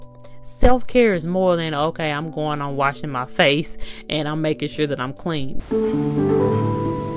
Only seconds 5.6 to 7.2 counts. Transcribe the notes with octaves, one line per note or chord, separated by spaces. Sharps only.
A3 A4
D3
G2 G4
A4
A2 B4
E4
E4